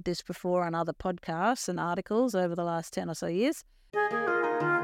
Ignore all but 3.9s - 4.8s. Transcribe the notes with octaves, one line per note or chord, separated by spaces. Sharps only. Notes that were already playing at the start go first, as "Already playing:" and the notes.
G#4 D#5
A#3 G#4
F4 D#5
D#4 D#5
D#3 F4